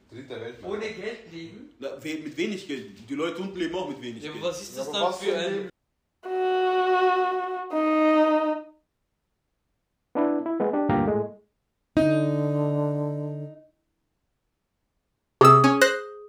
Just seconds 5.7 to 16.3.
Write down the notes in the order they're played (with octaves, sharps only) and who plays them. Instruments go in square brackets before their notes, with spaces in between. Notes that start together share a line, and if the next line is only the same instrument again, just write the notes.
[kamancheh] F#4
D#4
[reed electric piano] B3 D4 E4
E4
G#3 B3
D4 G4
D2 G2 A#2 G4 F5 A#5
A2 G#3 A3
[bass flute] D3 [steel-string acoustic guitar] D#4
[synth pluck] C3 E6 [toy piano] G#4 D#6
[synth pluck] C#4
C5 F#6 A#6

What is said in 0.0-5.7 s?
Dritte Welt. Mann. Ohne Geld leben? Na, we- mit wenig Geld. Die Leute unten leben auch mit wenig Ja, Geld. was ist Ja, das aber dann was für ein.